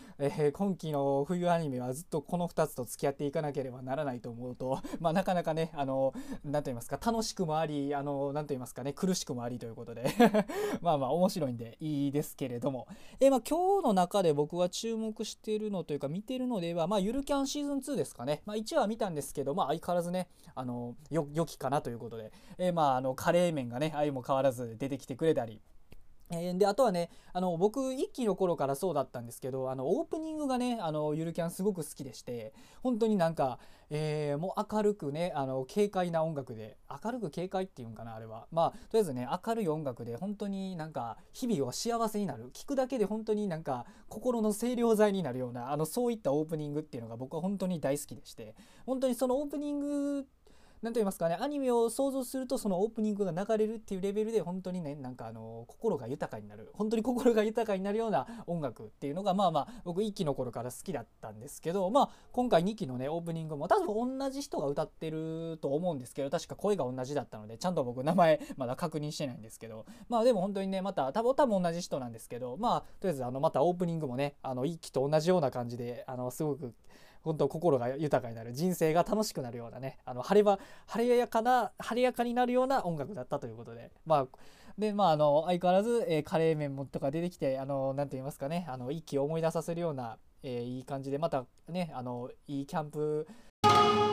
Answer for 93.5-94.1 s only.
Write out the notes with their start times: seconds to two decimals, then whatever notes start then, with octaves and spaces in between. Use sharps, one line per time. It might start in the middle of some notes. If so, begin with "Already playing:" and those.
93.64 G#4
93.69 F4
93.75 G#4